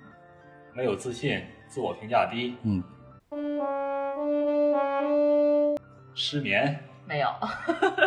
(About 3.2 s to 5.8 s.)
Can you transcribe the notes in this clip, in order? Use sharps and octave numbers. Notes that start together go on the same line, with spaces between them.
D4
C#4
D4
D4
C#4
D4